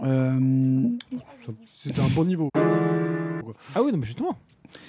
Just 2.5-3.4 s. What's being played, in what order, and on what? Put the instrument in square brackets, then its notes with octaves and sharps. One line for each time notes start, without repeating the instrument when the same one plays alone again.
[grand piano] D3 E3 F3 G#3 D4